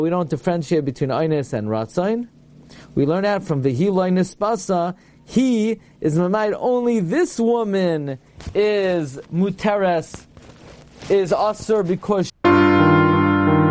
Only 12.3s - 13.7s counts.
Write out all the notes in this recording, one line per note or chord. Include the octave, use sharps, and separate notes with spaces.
G2 F4
D#3
G2
D#3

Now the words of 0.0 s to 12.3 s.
we don't differentiate between Einis and Ratzain. We learn that from the Hiloinis Basa, he is Mamait, only this woman is Muteres is asur because